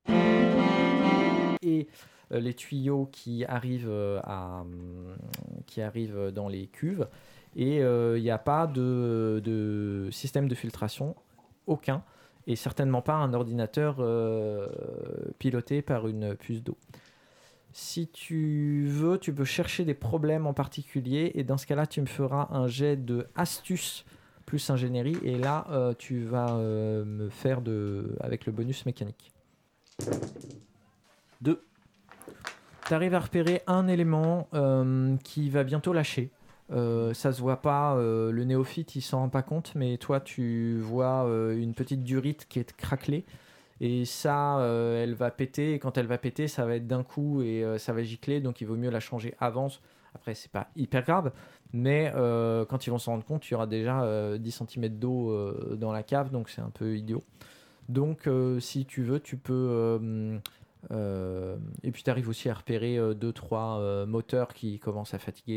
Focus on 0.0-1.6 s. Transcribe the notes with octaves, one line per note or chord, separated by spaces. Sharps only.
F3 G3 A3
A3
B3
F3 G3 C4
C#4
F3 G3 D#4
E4
F4